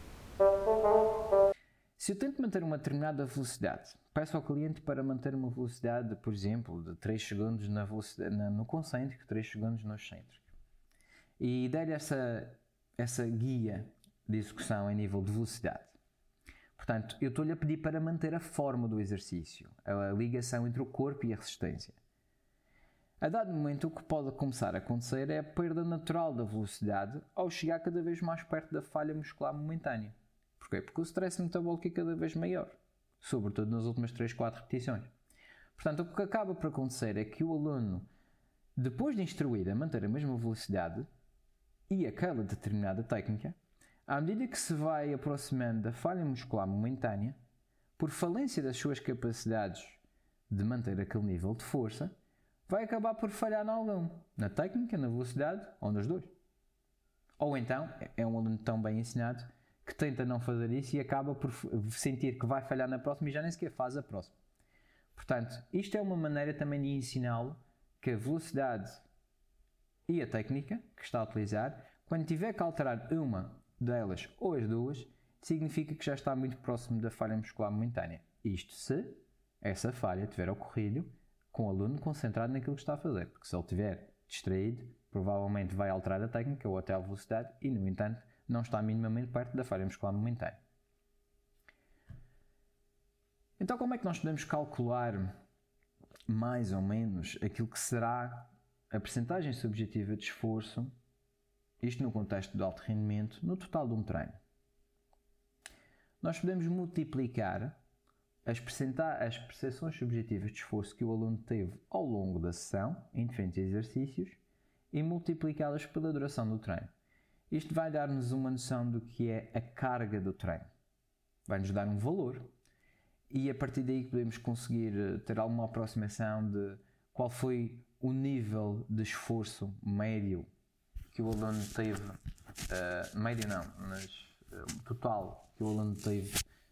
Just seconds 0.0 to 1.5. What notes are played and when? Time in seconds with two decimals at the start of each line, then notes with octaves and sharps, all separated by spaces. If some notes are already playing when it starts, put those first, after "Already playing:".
0.40 G3
0.66 A3
0.83 G#3
0.92 A3
1.32 G3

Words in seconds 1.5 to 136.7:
se eu tento manter uma determinada velocidade, peço ao cliente para manter uma velocidade, por exemplo, de 3 segundos na na, no concêntrico, 3 segundos no excêntrico, e der essa, essa guia de execução em nível de velocidade. Portanto, eu estou-lhe a pedir para manter a forma do exercício, a ligação entre o corpo e a resistência. A dado momento, o que pode começar a acontecer é a perda natural da velocidade ao chegar cada vez mais perto da falha muscular momentânea. Porquê? Porque o stress metabólico é cada vez maior, sobretudo nas últimas 3, 4 repetições. Portanto, o que acaba por acontecer é que o aluno, depois de instruir a manter a mesma velocidade e aquela determinada técnica, à medida que se vai aproximando da falha muscular momentânea, por falência das suas capacidades de manter aquele nível de força, vai acabar por falhar em algum, na técnica, na velocidade ou nos dois. Ou então é um aluno tão bem ensinado que tenta não fazer isso e acaba por sentir que vai falhar na próxima e já nem sequer faz a próxima. Portanto, isto é uma maneira também de ensiná-lo que a velocidade e a técnica que está a utilizar, quando tiver que alterar uma delas ou as duas, significa que já está muito próximo da falha muscular momentânea. Isto se essa falha tiver ocorrido com o aluno concentrado naquilo que está a fazer, porque se ele estiver distraído, provavelmente vai alterar a técnica ou até a velocidade e, no entanto, não está minimamente perto da falha muscular momentânea. Então, como é que nós podemos calcular mais ou menos aquilo que será a percentagem subjetiva de esforço isto no contexto de alto rendimento, no total de um treino. Nós podemos multiplicar as, as percepções subjetivas de esforço que o aluno teve ao longo da sessão, em diferentes exercícios, e multiplicá-las pela duração do treino. Isto vai dar-nos uma noção do que é a carga do treino. Vai-nos dar um valor e a partir daí podemos conseguir eh, ter alguma aproximação de qual foi o nível de esforço médio que o aluno teve, uh, médio não, mas uh, total que o aluno teve